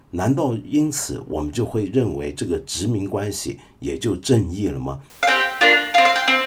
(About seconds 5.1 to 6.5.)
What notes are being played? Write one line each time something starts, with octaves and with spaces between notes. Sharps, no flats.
F5
C4 G4 G5
A#3 D4 F4
C4 F4 F5
F5
G5
C4